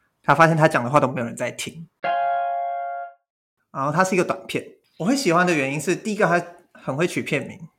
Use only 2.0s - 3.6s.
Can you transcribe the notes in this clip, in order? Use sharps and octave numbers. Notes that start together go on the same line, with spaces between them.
C#5 F5 G5 G#5 C6